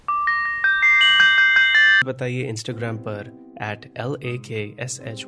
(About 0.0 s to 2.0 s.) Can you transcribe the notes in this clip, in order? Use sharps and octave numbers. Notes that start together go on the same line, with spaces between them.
D6
A#6
A#6
G6
C7
F#7
G6
G6
G6
A6